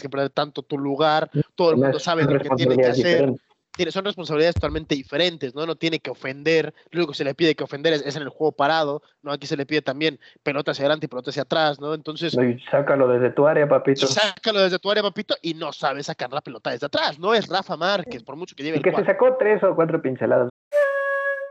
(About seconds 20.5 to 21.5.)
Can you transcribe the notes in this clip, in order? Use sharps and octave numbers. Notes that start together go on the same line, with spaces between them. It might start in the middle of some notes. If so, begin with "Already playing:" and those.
D5
C#5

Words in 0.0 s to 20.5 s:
que perder tanto tu lugar, todo el mundo sabe lo que tiene que hacer. Tiene- son responsabilidades totalmente diferentes, ¿no? No tiene que ofender, lo único que se le pide que ofender es, es en el juego parado, ¿no? Aquí se le pide también pelota hacia adelante y pelota hacia atrás, ¿no? Entonces, y sácalo desde tu área, papito. sácalo desde tu área, papito, y no sabe sacar la pelota desde atrás, no es Rafa Márquez, por mucho que lleve Y el que se sacó tres o cuatro pinceladas